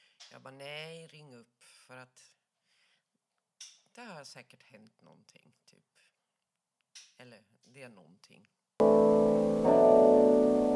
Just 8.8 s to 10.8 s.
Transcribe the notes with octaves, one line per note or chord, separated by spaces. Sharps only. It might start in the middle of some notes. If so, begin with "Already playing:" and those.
Already playing: C3 E3 A3 D4
B2 F#3 A3 D4